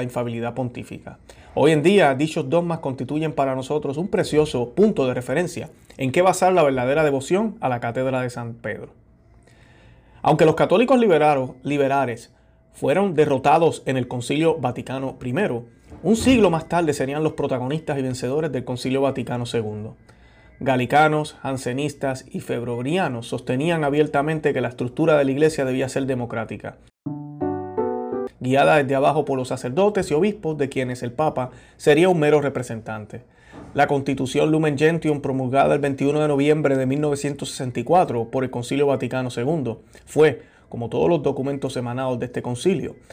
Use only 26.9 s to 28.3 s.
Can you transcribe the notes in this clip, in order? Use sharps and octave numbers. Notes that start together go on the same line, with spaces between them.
D3
G2 D4 F#4
B3 F#4 A4
B3 G4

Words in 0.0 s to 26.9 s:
infabilidad pontífica. Hoy en día, dichos dogmas constituyen para nosotros un precioso punto de referencia en que basar la verdadera devoción a la cátedra de San Pedro. Aunque los católicos liberales fueron derrotados en el Concilio Vaticano I, un siglo más tarde serían los protagonistas y vencedores del Concilio Vaticano II. Galicanos, jansenistas y febronianos sostenían abiertamente que la estructura de la iglesia debía ser democrática,